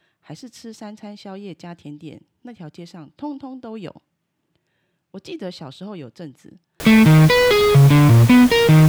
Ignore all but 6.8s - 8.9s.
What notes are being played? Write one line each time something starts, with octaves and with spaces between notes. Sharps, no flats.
A3
D#3
B4
G#4
C#3
D3
A#2
B3
A#4
D#3